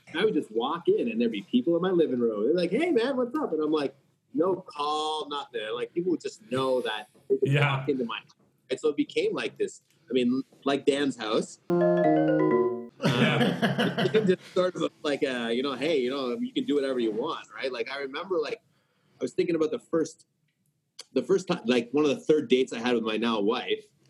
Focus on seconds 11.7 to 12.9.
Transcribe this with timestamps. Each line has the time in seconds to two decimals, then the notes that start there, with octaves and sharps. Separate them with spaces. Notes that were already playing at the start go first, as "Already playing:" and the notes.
Already playing: F3
11.81 D#5
11.97 D#5
12.04 D#3 F5
12.16 C#5
12.28 C5
12.39 F#4
12.51 A#2 F#4